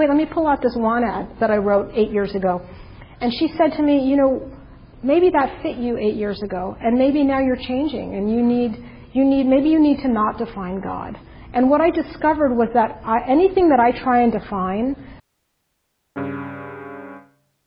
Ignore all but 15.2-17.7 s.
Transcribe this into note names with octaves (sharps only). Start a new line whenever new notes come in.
G2 C#3 C#4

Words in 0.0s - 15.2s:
"Wait, let me pull out this one ad that I wrote eight years ago." And she said to me, "You know, maybe that fit you eight years ago, and maybe now you're changing, and you need." You need maybe you need to not define God. And what I discovered was that I, anything that I try and define,